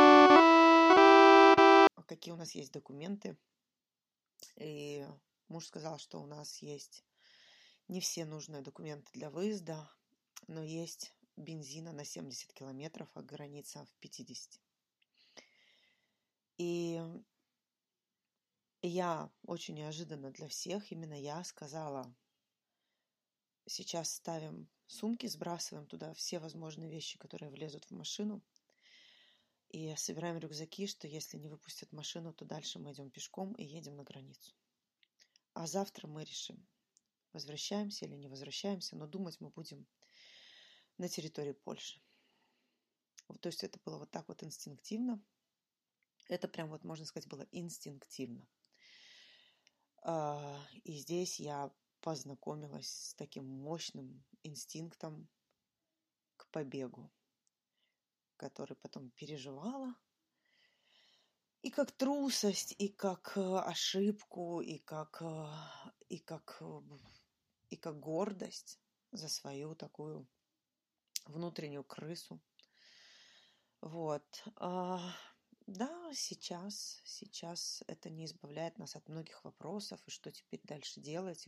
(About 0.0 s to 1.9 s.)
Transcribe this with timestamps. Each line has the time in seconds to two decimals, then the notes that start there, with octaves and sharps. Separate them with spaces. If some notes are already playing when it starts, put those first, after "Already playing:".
Already playing: D4 F#4
0.30 D4
0.36 E4
0.90 F#4
0.97 E4 G4
1.58 E4 G4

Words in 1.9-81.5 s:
какие у нас есть документы. И муж сказал, что у нас есть не все нужные документы для выезда, но есть бензина на 70 километров, а граница в 50. И я очень неожиданно для всех, именно я сказала, сейчас ставим сумки, сбрасываем туда все возможные вещи, которые влезут в машину, и собираем рюкзаки, что если не выпустят машину, то дальше мы идем пешком и едем на границу. А завтра мы решим, возвращаемся или не возвращаемся, но думать мы будем на территории Польши. То есть это было вот так вот инстинктивно. Это прям вот, можно сказать, было инстинктивно. А, и здесь я познакомилась с таким мощным инстинктом к побегу который потом переживала. И как трусость, и как э, ошибку, и как, э, и как, э, и как гордость за свою такую внутреннюю крысу. Вот. А, да, сейчас, сейчас это не избавляет нас от многих вопросов, и что теперь дальше делать,